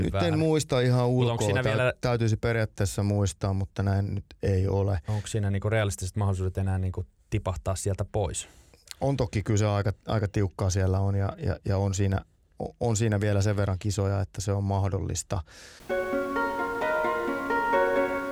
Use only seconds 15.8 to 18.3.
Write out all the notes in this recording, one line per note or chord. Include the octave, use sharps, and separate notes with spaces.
F#4 C#5
C#4
A#4
F4
A#4 B4 D#5
F4
C#4
A#4
F#4 C#5
C#4 C#5